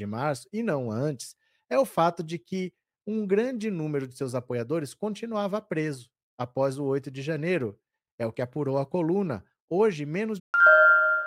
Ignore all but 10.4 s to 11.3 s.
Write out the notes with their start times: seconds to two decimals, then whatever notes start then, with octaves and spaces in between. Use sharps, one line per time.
10.54 F6
10.60 G6
10.66 D#5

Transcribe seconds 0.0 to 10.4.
março, e não antes, é o fato de que um grande número de seus apoiadores continuava preso após o 8 de janeiro. É o que apurou a coluna. Hoje, menos